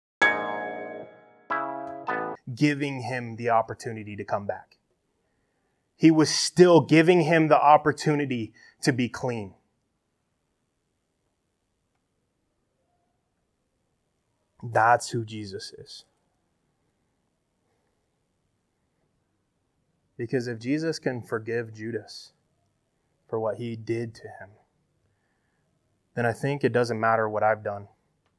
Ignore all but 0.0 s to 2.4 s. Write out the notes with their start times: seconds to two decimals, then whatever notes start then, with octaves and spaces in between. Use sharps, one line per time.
0.22 A#1 G#2 D#4 G#6 C#7
1.50 C#3 E4
2.07 A1 B3 A5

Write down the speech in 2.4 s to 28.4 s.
giving him the opportunity to come back he was still giving him the opportunity to be clean. That's who Jesus is. Because if Jesus can forgive Judas for what he did to him, then I think it doesn't matter what I've done.